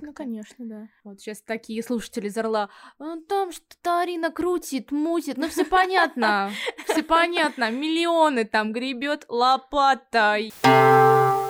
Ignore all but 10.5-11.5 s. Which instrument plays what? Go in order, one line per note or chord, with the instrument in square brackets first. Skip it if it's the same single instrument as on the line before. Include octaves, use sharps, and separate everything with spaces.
[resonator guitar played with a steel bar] C3 [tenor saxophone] G4 [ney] A4